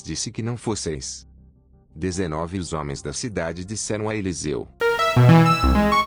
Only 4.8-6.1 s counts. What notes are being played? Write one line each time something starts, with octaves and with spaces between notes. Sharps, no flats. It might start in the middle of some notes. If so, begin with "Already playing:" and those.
A#4
E5
B2
E3
E6
C2
G#3
C#6